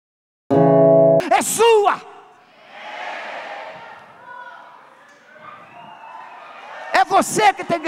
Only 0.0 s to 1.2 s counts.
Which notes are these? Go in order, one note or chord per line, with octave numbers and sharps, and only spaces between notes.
C#3 E3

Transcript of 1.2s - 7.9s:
é sua. É você que tem que